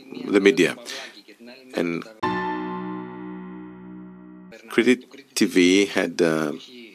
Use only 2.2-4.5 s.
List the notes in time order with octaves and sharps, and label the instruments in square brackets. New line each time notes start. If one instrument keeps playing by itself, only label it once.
[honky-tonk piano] B1 A5 C6 A6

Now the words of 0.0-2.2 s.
the media. And